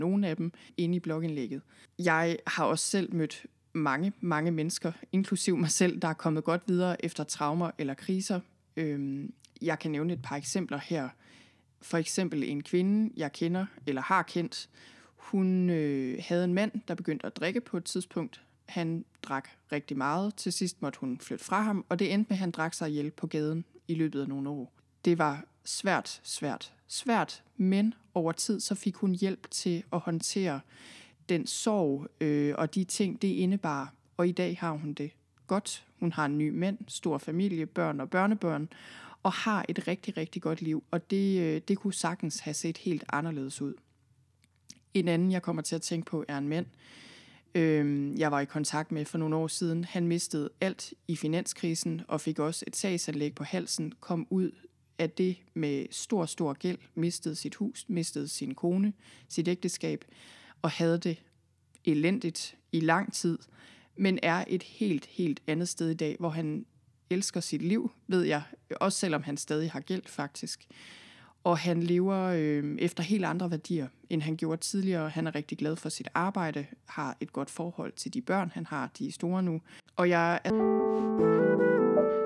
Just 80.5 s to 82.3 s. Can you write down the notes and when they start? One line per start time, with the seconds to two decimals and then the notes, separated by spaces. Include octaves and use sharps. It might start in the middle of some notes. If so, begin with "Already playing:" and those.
Already playing: A3
80.59 G4
80.79 A3
80.99 A3
81.19 E3 A4
81.38 G3 B4
81.58 E3 B4
81.78 B3 A4
81.97 D5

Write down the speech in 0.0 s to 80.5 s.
nogle af dem inde i blogindlægget. Jeg har også selv mødt mange, mange mennesker, inklusiv mig selv, der er kommet godt videre efter traumer eller kriser, Øhm, jeg kan nævne et par eksempler her. For eksempel en kvinde, jeg kender eller har kendt, hun øh, havde en mand, der begyndte at drikke på et tidspunkt. Han drak rigtig meget. Til sidst måtte hun flytte fra ham, og det endte med, at han drak sig ihjel på gaden i løbet af nogle år. Det var svært, svært, svært, men over tid så fik hun hjælp til at håndtere den sorg øh, og de ting, det indebar. Og i dag har hun det godt. Hun har en ny mand, stor familie, børn og børnebørn, og har et rigtig, rigtig godt liv. Og det, øh, det kunne sagtens have set helt anderledes ud. En anden, jeg kommer til at tænke på, er en mand, øh, jeg var i kontakt med for nogle år siden. Han mistede alt i finanskrisen og fik også et sagsanlæg på halsen, kom ud af det med stor, stor gæld, mistede sit hus, mistede sin kone, sit ægteskab, og havde det elendigt i lang tid, men er et helt, helt andet sted i dag, hvor han elsker sit liv, ved jeg, også selvom han stadig har gæld faktisk. Og han lever øh, efter helt andre værdier, end han gjorde tidligere. Han er rigtig glad for sit arbejde, har et godt forhold til de børn, han har, de er store nu. Og jeg er